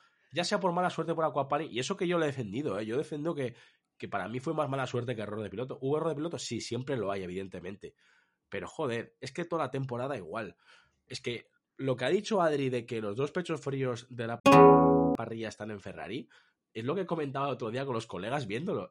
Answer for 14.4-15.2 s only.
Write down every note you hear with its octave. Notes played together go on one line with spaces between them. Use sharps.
C#4
E2 B3